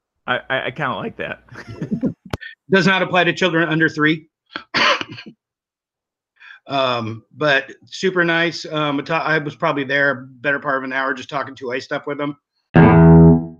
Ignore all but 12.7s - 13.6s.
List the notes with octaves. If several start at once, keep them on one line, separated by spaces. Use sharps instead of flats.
E2
A2
E2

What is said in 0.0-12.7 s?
I, I, I kind of like that. Does not apply to children under three. Um, but super nice. Um, I was probably there better part of an hour just talking to ice stuff with them